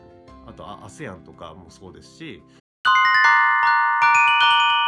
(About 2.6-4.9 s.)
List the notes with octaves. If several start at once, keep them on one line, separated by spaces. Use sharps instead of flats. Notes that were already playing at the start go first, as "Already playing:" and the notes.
C6 D#6 F#6 F#7
C7
A#6
A6
A#5 D6 F#6 C7
A#5 D6 F#6
A#5 D6 F#6 D7
D#7
F#7
A#5 D6 F#6 G7
F#7
D#7
F#7